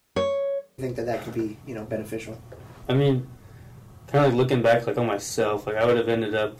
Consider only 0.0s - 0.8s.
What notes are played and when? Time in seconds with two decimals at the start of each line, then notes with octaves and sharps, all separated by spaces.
0.16 C#5